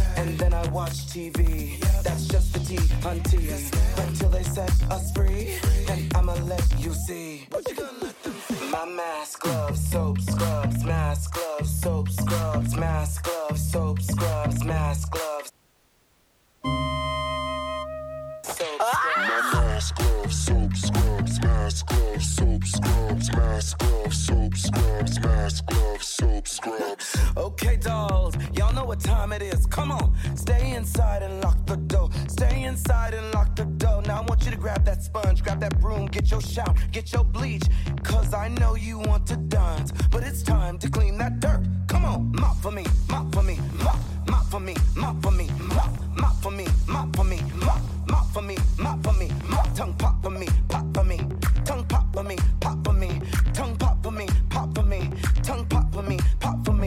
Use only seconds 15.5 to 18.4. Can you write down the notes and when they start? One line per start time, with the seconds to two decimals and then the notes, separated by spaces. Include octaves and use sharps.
16.64 D2 C#3 C4 D#5 C6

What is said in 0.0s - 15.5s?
And then I watch TV. That's just the tea, hunty. But till they set us free, then I'ma let you see. What you gonna? My mask, gloves, soap, scrubs, mask, gloves, soap, scrubs, mask, gloves, soap, scrubs, mask, gloves,